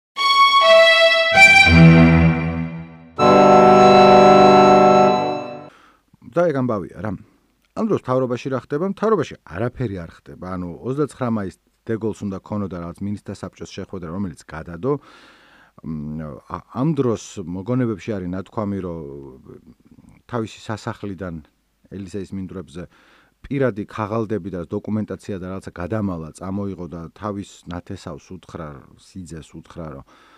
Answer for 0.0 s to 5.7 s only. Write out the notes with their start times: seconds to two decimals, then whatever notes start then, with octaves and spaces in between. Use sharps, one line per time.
0.19 C#6
0.64 E5
1.34 G5
1.70 E2
3.19 G2 B2 D3 E6